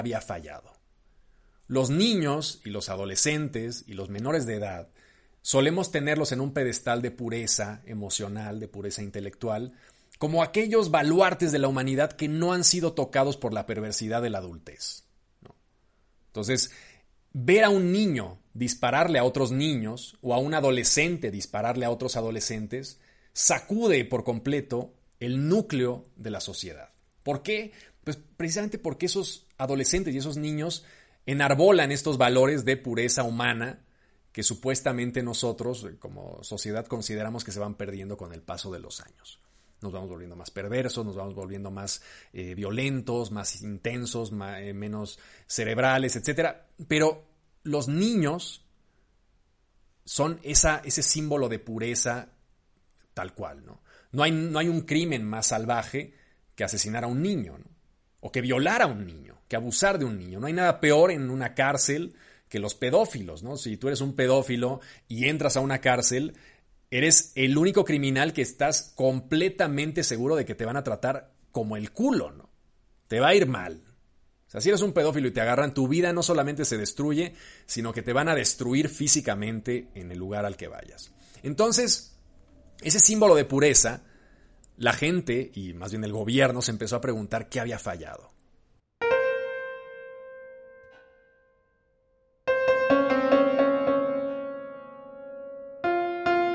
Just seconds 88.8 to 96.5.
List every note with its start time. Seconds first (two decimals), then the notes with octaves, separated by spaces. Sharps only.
89.01 A#4
89.11 C5
92.47 C5
92.68 C5
92.90 C#4
93.10 C4
93.32 C#4
93.59 C#4
93.87 C#4
95.84 F4
96.26 F4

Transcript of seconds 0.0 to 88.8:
había fallado. Los niños y los adolescentes y los menores de edad solemos tenerlos en un pedestal de pureza emocional, de pureza intelectual, como aquellos baluartes de la humanidad que no han sido tocados por la perversidad de la adultez. Entonces, ver a un niño dispararle a otros niños o a un adolescente dispararle a otros adolescentes sacude por completo el núcleo de la sociedad. ¿Por qué? Pues precisamente porque esos adolescentes y esos niños enarbolan estos valores de pureza humana que supuestamente nosotros como sociedad consideramos que se van perdiendo con el paso de los años. Nos vamos volviendo más perversos, nos vamos volviendo más eh, violentos, más intensos, eh, menos cerebrales, etc. Pero los niños son esa, ese símbolo de pureza tal cual, ¿no? No hay, no hay un crimen más salvaje que asesinar a un niño, ¿no? O que violar a un niño, que abusar de un niño. No hay nada peor en una cárcel que los pedófilos, ¿no? Si tú eres un pedófilo y entras a una cárcel, eres el único criminal que estás completamente seguro de que te van a tratar como el culo, ¿no? Te va a ir mal. O sea, si eres un pedófilo y te agarran, tu vida no solamente se destruye, sino que te van a destruir físicamente en el lugar al que vayas. Entonces, ese símbolo de pureza, la gente, y más bien el gobierno, se empezó a preguntar qué había fallado.